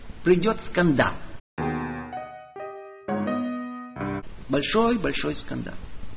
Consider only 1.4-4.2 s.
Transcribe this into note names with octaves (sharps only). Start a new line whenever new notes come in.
D#2 B2 G#4 G5
D#5 F#5
G4 D#5
G1 G#2 G#3 D#4 C#5 F#5
B3 D#5
C2 G2